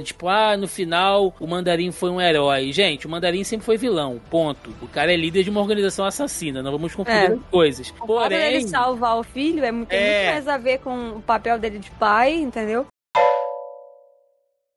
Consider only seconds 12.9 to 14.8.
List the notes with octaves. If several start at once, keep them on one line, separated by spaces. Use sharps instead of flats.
B4 C#5 D5 F5 A5 B5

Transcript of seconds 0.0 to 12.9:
Tipo, ah, no final o Mandarim foi um herói. Gente, o Mandarim sempre foi vilão, ponto. O cara é líder de uma organização assassina, não vamos confundir é. As coisas. O fato dele Porém, salvar o filho é, tem É. muito mais a ver com o papel dele de pai, entendeu?